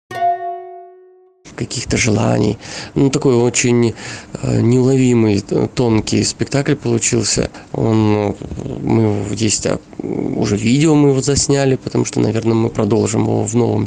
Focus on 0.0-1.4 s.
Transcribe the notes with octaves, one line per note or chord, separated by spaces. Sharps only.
F#4 F5